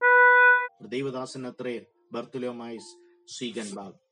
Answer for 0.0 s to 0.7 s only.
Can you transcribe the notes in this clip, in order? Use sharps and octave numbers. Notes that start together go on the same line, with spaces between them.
B4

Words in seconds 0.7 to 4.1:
ദൈവദാസൻ അത്രേ ബർത്തുലോമായിസ് സീഗൻ ബാബ്.